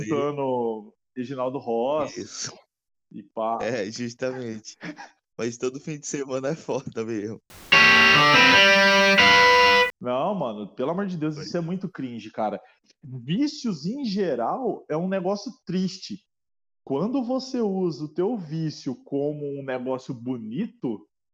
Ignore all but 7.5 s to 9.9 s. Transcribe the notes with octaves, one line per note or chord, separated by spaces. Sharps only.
G4 C#5
D3
C4 B4
G3
B4 F5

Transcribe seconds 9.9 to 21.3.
Não, mano, pelo amor de Deus, isso é muito cringe, cara. Vícios em geral é um negócio triste. Quando você usa o teu vício como um negócio bonito,